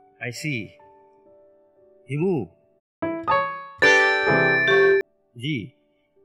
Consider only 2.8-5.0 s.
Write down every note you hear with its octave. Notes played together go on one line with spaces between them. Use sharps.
E4
C#5 A5 D#6
D4 G4 A4 B4 A6 D7
C3 E3 G#4
F3 A3 G4